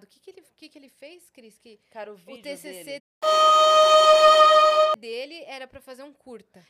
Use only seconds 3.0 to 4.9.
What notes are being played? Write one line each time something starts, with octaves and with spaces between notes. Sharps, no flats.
D#5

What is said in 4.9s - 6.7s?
dele era pra fazer um curta.